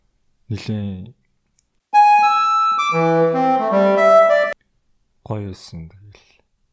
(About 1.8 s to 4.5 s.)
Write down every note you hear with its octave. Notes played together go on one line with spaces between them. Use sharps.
G#5
E6
D6
E3
C4
A3
G3
E5
D5